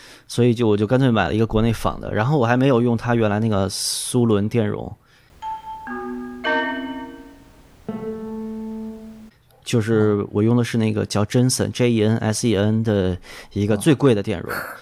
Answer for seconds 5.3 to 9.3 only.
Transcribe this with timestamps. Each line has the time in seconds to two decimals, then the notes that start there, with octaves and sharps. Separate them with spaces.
5.42 A5
5.87 B3 F#4
6.44 C4 C#4 E4 A#4 D#5 E5
7.89 A3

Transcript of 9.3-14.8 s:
就是我用的是那个叫 Jensen J E N S E N 的 一个最贵的电容。